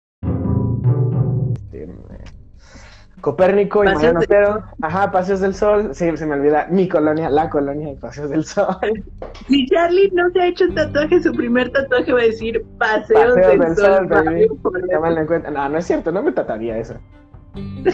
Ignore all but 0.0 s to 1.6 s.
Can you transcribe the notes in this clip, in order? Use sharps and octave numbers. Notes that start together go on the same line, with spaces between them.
F2 G#2 F3
A#1 F2 C#3 G3
B2 D3
A1 B2 D3 F3